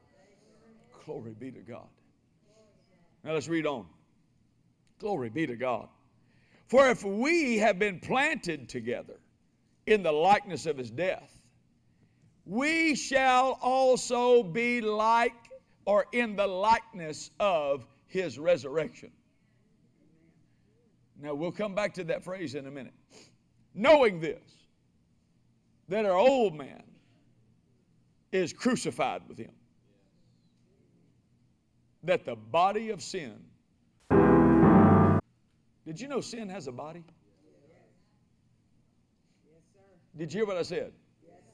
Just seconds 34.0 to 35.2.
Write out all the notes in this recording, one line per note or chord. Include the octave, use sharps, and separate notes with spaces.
C#2 C3 E3 G#3 B3
G1 G2 D#3 F#3 A3